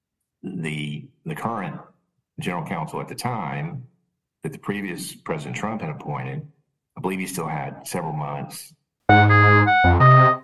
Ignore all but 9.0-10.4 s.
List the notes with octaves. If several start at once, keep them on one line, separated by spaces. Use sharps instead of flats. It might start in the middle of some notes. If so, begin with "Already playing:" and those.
G#2 F#5
G#4
F#5
F2
C3 D#5